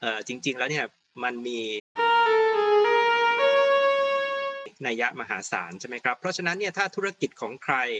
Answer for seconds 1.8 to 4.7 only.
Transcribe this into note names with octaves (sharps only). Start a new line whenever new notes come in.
A#4
A4
G#4
A#4
C#5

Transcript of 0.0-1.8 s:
จริง ๆ แล้วเนี่ยมันมี